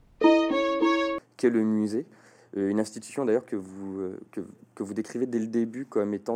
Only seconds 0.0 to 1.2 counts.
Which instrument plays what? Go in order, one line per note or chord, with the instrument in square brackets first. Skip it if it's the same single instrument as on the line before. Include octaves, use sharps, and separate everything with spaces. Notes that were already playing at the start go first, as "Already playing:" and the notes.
[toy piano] E4 A4 [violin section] D#5
[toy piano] C#4 [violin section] C#5
[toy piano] E4 A4 [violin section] C#5